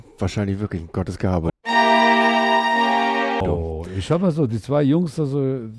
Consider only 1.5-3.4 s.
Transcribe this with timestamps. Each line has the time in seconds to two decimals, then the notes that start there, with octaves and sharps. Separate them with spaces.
1.67 A#3 E4 G4 A#5
2.21 A#5
2.74 A#3 C#4 G4